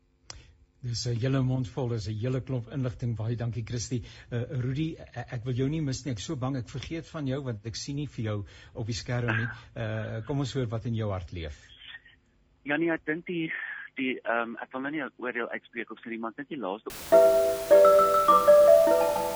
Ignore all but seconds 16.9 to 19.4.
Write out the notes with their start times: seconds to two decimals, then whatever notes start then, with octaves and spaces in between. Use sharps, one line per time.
17.12 E4 G4 B4 E5
17.71 E4 G4 B4 D5
17.85 E6
17.99 E6
18.14 E6
18.28 E4 B4 D6
18.48 D5
18.68 E5
18.87 E4 B4
19.01 A5
19.16 A5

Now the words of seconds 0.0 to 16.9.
Dis 'n hele mond vol, dis 'n hele klomp inligting. Baie dankie Christie. Uh Rudy, ek wil jou nie mis nie. Ek so bang ek vergeet van jou want ek sien nie vir jou op die skerm nie. Uh kom ons hoor wat in jou hart leef. Janie, ek dink die die ehm um, ek wil nou nie oordeel uitspreek of so iemand net die laaste